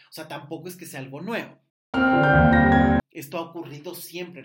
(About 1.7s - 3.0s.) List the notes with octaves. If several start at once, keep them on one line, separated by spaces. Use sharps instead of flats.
C4 F6
D3
G6
D#2
G3 A#6
C4 G#6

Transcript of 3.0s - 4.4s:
Esto ha ocurrido siempre.